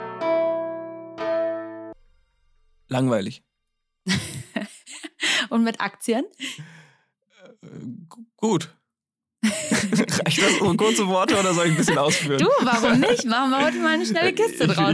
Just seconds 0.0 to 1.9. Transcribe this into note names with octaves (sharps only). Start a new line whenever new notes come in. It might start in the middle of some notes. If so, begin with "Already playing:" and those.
Already playing: B2 F#3 A3
E4
A2 A3